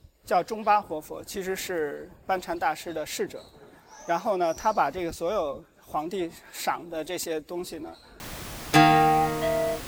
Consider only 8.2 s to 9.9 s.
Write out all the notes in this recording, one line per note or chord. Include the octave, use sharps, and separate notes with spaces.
D#3 A#3 G5
E5